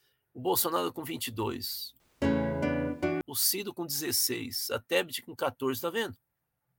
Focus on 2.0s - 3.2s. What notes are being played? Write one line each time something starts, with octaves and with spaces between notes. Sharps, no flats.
E2 C#3 E3 A3 C#4
B3 D4
E3 D4 F#4